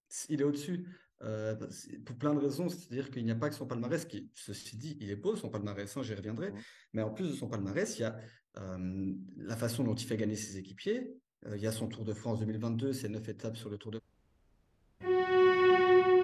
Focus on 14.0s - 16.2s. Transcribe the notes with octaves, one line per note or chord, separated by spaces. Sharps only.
F#4